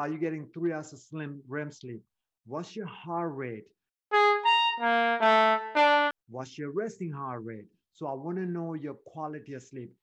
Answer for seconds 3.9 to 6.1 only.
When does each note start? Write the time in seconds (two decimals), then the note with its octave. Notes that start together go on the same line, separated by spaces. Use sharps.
4.13 G#4
4.45 A#5
4.80 A#3
5.21 A3
5.76 D4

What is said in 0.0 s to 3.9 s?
Are you getting three hours of slim REM sleep? What's your heart rate?